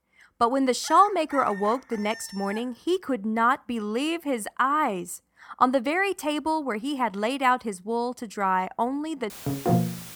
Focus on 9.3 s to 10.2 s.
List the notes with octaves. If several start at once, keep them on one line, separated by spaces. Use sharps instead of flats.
C#3
B2 F3 A#3 B3 F4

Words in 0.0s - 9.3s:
But when the shawl maker awoke the next morning, he could not believe his eyes. On the very table where he had laid out his wool to dry only the